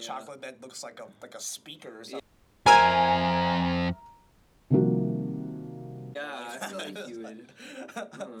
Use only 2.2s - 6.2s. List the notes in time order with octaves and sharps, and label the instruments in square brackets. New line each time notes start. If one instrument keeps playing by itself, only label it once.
[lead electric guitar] F2 C5 [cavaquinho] A#4 E5 [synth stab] G#5 [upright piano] A#5
[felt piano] C3 D#3 F3 G3 A#3 F#4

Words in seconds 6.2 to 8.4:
Yeah, like I feel like you would. I don't know.